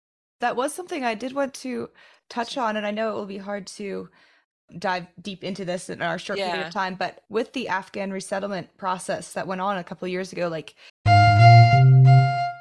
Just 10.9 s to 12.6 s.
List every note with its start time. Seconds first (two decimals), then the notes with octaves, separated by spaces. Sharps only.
11.06 G#2 F5
11.27 G#2
11.39 A#2 F5
11.73 C3
12.06 F5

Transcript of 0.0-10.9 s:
That was something I did want to touch on, and I know it will be hard to dive deep into this in our short period of time, but with the Afghan resettlement process that went on a couple of years ago, like